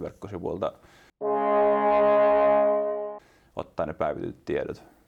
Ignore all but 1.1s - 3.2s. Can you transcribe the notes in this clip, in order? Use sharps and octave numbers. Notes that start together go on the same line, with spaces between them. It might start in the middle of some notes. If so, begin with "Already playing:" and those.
C#3 G#3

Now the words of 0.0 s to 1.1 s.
verkkosivuilta